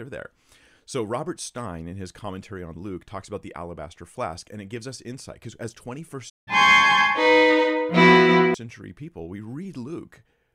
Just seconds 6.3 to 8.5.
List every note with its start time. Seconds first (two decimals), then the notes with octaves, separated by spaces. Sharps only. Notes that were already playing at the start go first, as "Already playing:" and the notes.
6.51 G#5 A5 C6 C#6 G6 G#6
7.15 D#4 B4
7.91 F3 B3 E4 F#4